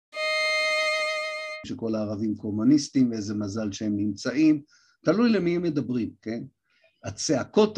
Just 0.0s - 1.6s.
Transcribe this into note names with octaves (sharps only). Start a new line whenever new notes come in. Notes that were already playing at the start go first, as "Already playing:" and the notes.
D#5 C7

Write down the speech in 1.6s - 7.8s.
שכל הערבים קומוניסטים ואיזה מזל שהם נמצאים, תלוי למי הם מדברים, כן? הצעקות